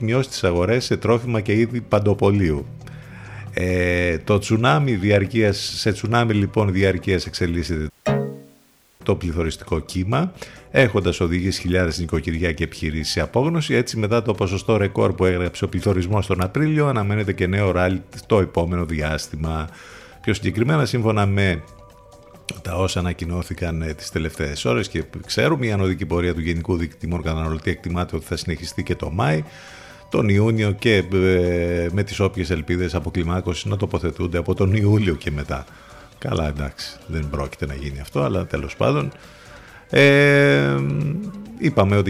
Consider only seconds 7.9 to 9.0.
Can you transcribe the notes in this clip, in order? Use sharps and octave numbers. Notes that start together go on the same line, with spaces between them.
C#3 G#3 A#3 D#5 A#6